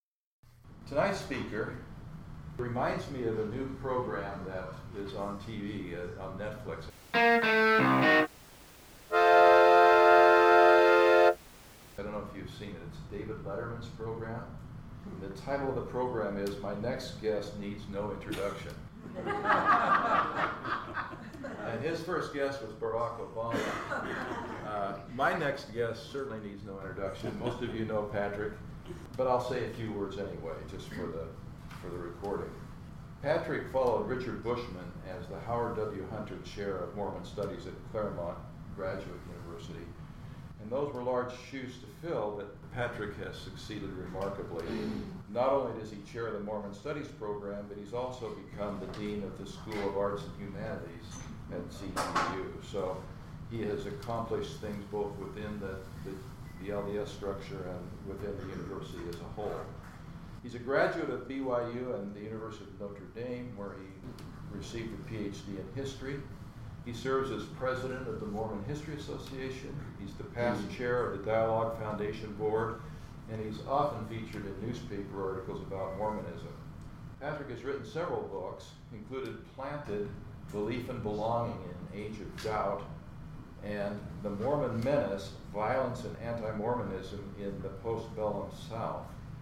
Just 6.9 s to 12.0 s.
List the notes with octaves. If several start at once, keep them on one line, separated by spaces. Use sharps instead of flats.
A#3
A3
C2
D#3 F#4
F4 A4 C5 D#5 F5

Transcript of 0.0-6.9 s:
Tonight's speaker reminds me of a new program that is on TV, uh, on Netflix.